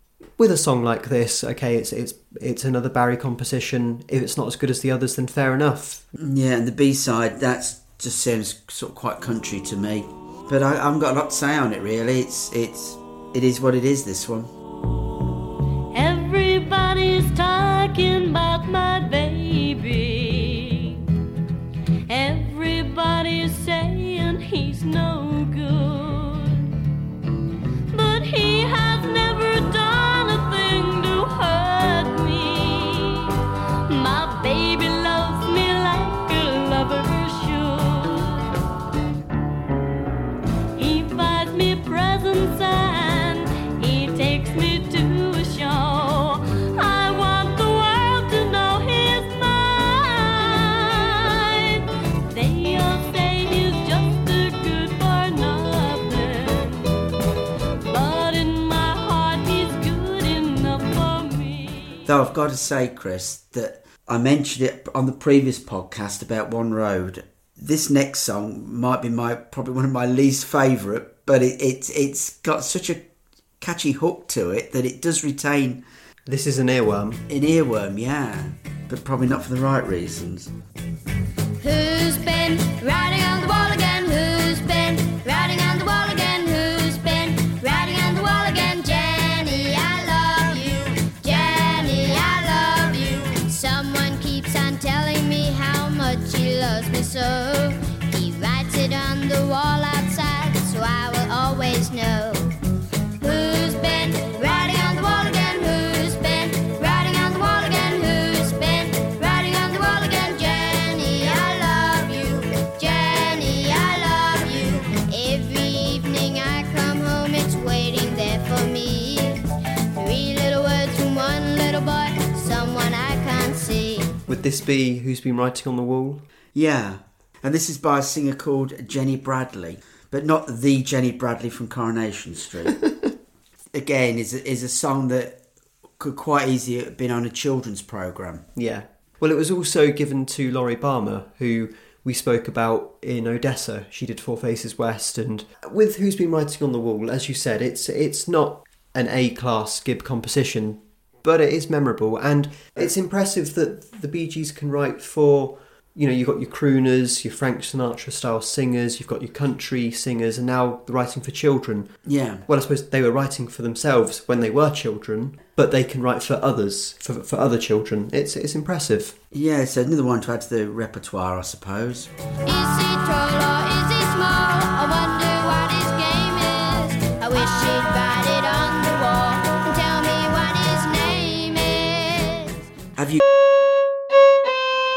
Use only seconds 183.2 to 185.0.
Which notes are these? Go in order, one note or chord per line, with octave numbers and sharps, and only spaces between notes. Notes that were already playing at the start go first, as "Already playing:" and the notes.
Already playing: C#5
C#5
C5